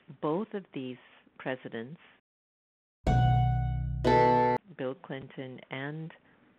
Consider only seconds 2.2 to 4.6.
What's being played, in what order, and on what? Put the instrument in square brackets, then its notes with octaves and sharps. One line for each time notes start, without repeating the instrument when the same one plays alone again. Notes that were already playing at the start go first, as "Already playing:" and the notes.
[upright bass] B1 D#3 [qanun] F#5
[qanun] B2 A4